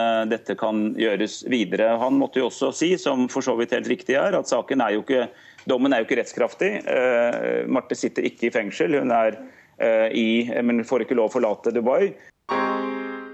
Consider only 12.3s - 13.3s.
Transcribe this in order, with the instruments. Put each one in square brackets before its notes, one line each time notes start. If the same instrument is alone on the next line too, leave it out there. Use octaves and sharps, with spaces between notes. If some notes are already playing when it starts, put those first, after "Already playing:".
[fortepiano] G#3 C4 G4 A#5 C#6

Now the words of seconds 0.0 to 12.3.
dette kan gjøres videre. Han måtte jo også si, som for så vidt helt riktig er, at saken er jo ikke, dommen er jo ikke rettskraftig. Marte sitter ikke i fengsel. Hun er i, men får ikke lov å forlate Dubai.